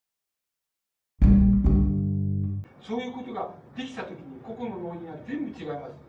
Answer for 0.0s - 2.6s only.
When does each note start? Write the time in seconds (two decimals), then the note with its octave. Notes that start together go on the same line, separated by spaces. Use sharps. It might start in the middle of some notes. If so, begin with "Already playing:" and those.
1.22 A#1 G3
1.64 G2 D3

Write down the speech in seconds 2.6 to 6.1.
そういうことができた時に個々の老人は全部違います。